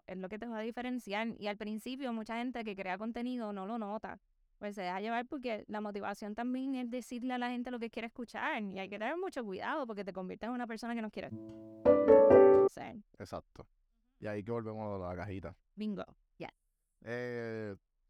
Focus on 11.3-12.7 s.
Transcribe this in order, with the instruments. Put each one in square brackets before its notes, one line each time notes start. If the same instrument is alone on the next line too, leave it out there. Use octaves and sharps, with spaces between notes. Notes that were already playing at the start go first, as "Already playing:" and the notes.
Already playing: [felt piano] A2
B4 D5
A4 C#5
G4 B4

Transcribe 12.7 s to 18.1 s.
ser. Exacto. Y ahí que volvemos a la cajita. Bingo. Ya. Eh,